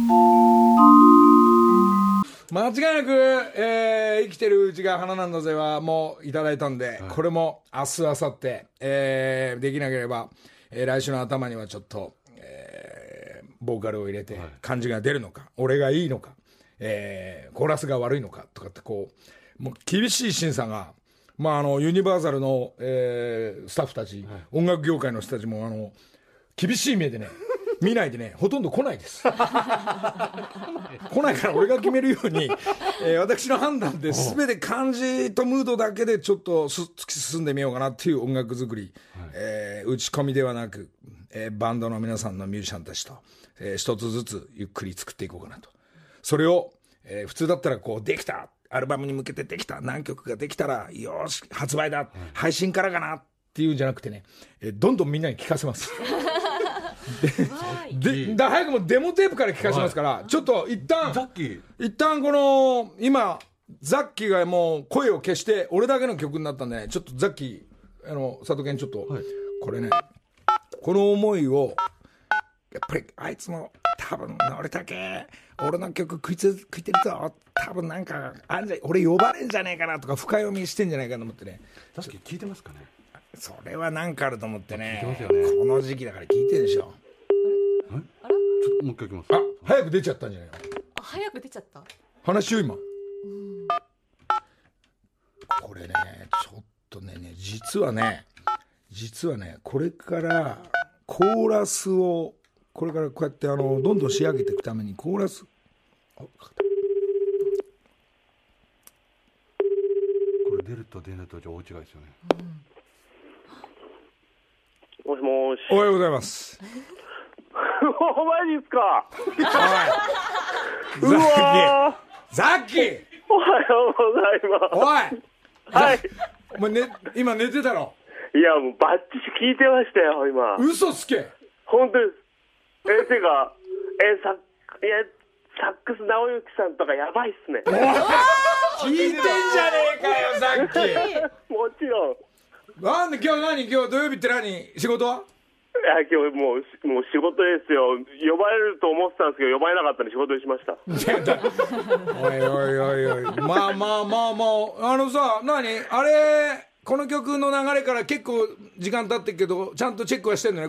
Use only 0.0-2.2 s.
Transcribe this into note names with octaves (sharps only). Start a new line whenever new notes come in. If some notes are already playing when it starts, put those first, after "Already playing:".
Already playing: A#3
F4 F5 A5
A#3
A#3
D4 C6 D#6
F4
A#3
F4
G3
G3